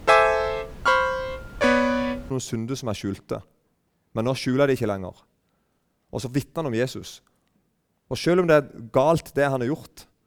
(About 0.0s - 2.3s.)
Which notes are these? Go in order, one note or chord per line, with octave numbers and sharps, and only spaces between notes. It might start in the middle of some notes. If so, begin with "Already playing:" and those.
A4 C5 E5 G#5 D6
C5 B5 C#6 F6
B3 B4 C#5 D5